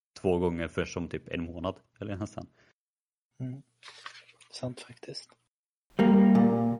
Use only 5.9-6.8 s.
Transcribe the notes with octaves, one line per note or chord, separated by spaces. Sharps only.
G3 A#3
A#2